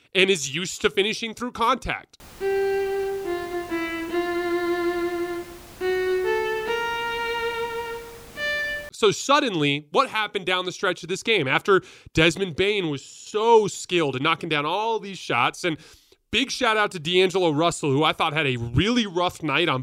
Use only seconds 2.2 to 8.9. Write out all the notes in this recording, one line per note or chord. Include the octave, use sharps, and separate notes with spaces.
G4
F4
E4
F4
F#4
A4
A#4
D5